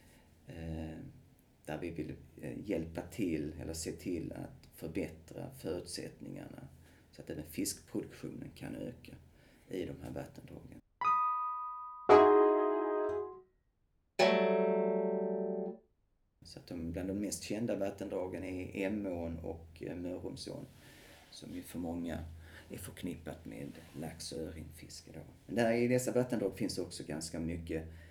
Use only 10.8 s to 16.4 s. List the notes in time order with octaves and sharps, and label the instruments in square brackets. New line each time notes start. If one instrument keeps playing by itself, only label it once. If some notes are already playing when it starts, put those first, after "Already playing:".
[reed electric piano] B5 D#6
[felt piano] D#4 D#5 [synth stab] E4 G#4 [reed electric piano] F#4 C6
[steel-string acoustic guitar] F#3 G3 A3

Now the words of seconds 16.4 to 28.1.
Så att de, bland de mest kända vattendragen är Emån och eh, Mörrumsån som ju för många är förknippat med lax och öringfiske. Då. Men där i dessa vattendrag finns också ganska mycket